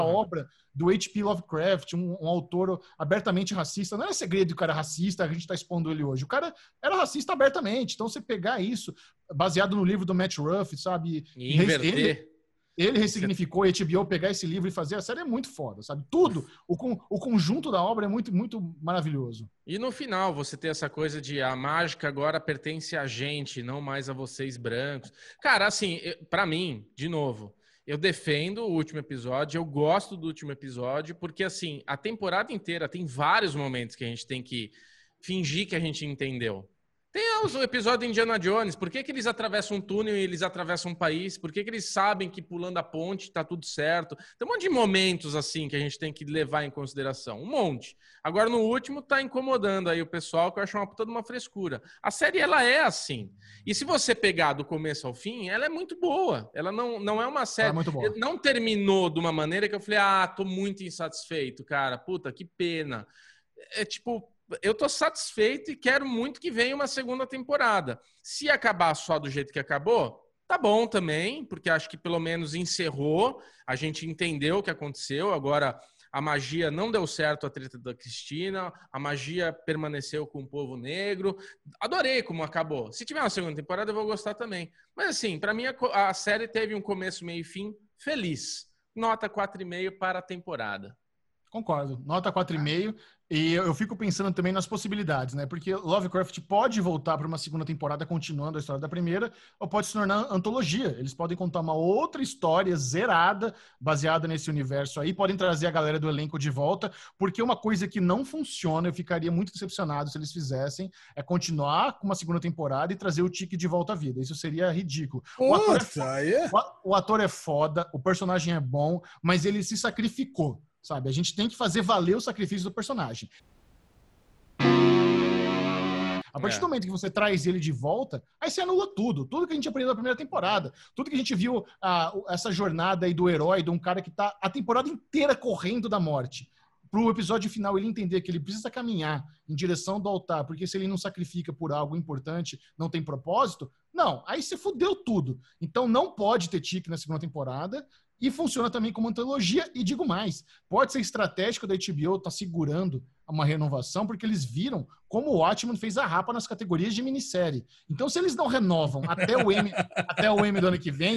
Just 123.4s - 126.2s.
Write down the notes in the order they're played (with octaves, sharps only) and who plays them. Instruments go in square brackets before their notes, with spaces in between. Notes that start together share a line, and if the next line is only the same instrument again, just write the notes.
[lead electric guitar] F#2 [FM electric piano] C#3 B3 F4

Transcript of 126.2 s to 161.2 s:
A partir é. do momento que você traz ele de volta, aí você anula tudo. Tudo que a gente aprendeu na primeira temporada. Tudo que a gente viu, a, essa jornada aí do herói, de um cara que tá a temporada inteira correndo da morte. Pro episódio final ele entender que ele precisa caminhar em direção do altar, porque se ele não sacrifica por algo importante, não tem propósito, não, aí você fudeu tudo. Então não pode ter tique na segunda temporada e funciona também como antologia. E digo mais, pode ser estratégico da HBO estar tá segurando uma renovação, porque eles viram como o Watchmen fez a rapa nas categorias de minissérie. Então, se eles não renovam até o M, até o M do ano que vem